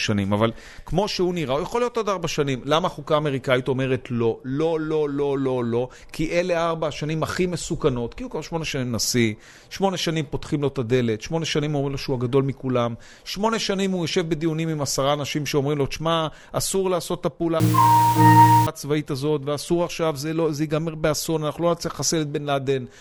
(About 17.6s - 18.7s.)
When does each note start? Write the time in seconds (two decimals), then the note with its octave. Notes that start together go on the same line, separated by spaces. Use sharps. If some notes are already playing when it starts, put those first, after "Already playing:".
Already playing: A#2 F3 D#4
17.74 C6
17.78 A#5
18.15 A#2 F3 D#4 A#5
18.37 A#5